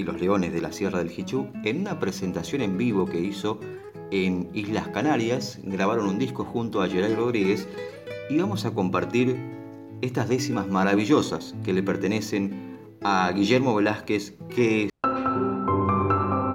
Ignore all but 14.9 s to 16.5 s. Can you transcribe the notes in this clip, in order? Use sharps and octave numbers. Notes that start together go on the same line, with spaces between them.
C4 E6
E6
G3
G2 C6
D6
G2
E6
C4 D6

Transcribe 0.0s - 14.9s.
los Leones de la Sierra del Jichú en una presentación en vivo que hizo en Islas Canarias. Grabaron un disco junto a Geray Rodríguez y vamos a compartir estas décimas maravillosas que le pertenecen a Guillermo Velázquez que